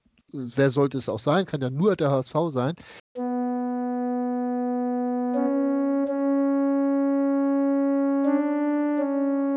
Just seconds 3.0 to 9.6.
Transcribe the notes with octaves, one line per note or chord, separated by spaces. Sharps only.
B3
C#4
C#4
D4
C#4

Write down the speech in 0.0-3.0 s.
wer sollte es auch sein, kann ja nur der HSV sein.